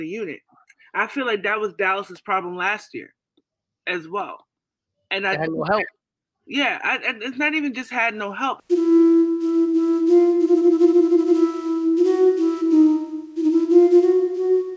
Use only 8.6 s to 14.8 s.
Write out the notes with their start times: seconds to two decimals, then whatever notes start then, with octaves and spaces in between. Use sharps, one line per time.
8.70 F4
8.76 E4
9.42 E4
9.74 E4
10.07 F4
10.41 E4
10.48 F4
10.56 E4
10.63 F4
10.71 E4
10.79 F4
10.87 E4
10.94 F4
11.02 E4
11.10 F4
11.18 E4
11.26 F4
11.34 E4
11.97 F4
12.04 F#4
12.38 E4
12.71 D#4
13.37 E4
13.44 D#4
13.51 E4
13.70 F4
13.91 F4
14.02 F#4
14.36 F#4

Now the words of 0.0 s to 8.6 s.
unit. I feel like that was Dallas's problem last year, as well. And I had no help. yeah, I, and it's not even just had no help.